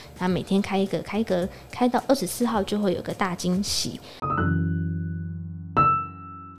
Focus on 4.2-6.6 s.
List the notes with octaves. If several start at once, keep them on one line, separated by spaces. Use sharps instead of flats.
D#6
E6
F#2 E3 F#6
E6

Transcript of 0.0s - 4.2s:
那每天开一个，开一个，开到二十四号就会有个大惊喜。